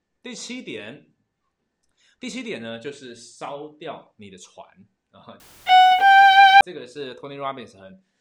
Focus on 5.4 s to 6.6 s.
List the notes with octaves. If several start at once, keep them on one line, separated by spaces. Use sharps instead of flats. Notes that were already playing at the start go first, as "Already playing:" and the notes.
F#5
G5